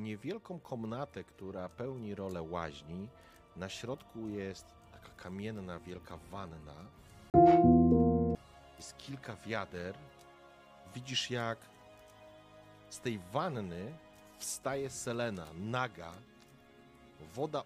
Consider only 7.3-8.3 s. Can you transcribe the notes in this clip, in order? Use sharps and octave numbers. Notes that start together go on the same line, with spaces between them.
E3 F4
E2
A#3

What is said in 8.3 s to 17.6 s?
Jest kilka wiader. Widzisz, jak z tej wanny wstaje Selena, naga. Woda